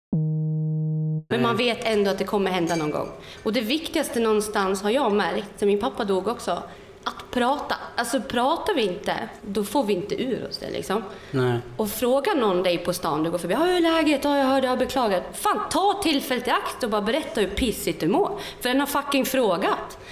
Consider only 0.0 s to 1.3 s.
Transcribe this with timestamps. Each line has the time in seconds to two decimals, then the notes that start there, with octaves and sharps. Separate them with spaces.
0.13 D#3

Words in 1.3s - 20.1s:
Men man vet ändå att det kommer hända någon gång. Och det viktigaste någonstans har jag märkt, sen min pappa dog också, att prata. Alltså pratar vi inte, då får vi inte ur oss det liksom. Nej. Och frågar någon dig på stan, du går förbi, ja hur är läget? Ja, jag hörde, jag beklagar. Fan, ta tillfället i akt och bara berätta hur pissigt du mår. För den har fucking frågat.